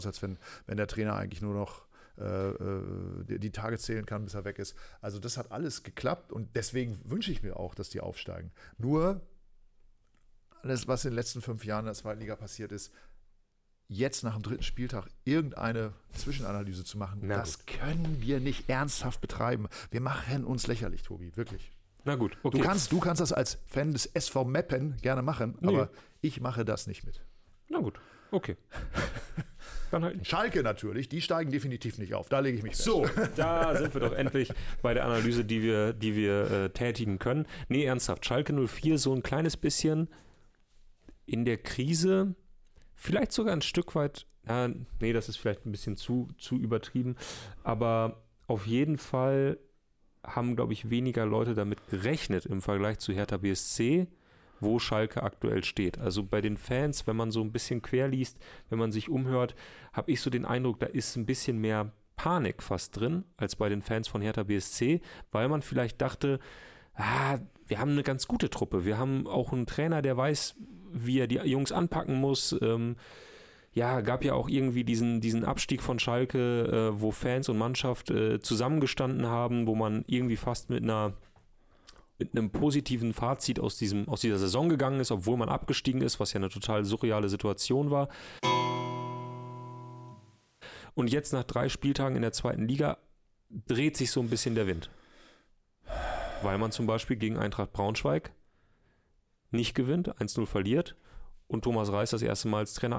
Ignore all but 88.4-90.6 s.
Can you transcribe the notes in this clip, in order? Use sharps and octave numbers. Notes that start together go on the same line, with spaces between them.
B2 E3 C5 A5 C#6 D#6